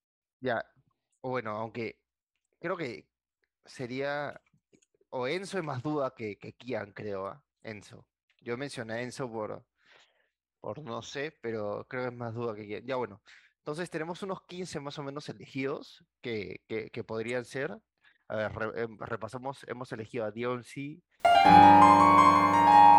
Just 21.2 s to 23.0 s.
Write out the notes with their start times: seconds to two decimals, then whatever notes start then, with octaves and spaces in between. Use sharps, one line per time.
21.25 F5
21.35 G5
21.45 G2 F3 G#5
21.62 A#5
21.82 C6
22.00 C#6
22.18 C6
22.35 C6
22.53 A#5
22.67 G#5
22.72 A#5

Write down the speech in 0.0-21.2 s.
Ya, o bueno, aunque creo que sería, o Enzo es más duda que, que Kian, creo, ¿ah? Enzo. Yo mencioné a Enzo por, por no sé, pero creo que es más duda que. Ya bueno, entonces tenemos unos 15 más o menos elegidos que, que, que podrían ser. A ver, re- em, repasamos, hemos elegido a Dioncy,